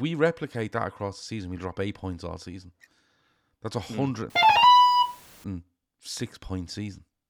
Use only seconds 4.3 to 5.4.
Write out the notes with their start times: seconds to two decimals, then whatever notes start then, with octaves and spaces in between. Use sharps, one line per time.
4.36 F5
4.43 A5
4.50 G#5
4.57 A#5
4.63 B5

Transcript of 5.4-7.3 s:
and six point season.